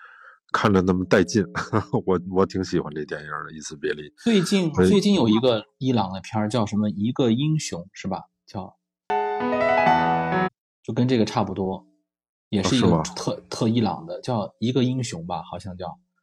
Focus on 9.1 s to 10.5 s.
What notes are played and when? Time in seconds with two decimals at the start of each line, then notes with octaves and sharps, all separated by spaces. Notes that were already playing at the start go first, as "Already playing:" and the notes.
Already playing: G#3 F#5 A5
9.40 B3
9.52 D#5
9.61 E5
9.69 F#5
9.77 G#5
9.86 E2 F#5 A5
10.32 F#3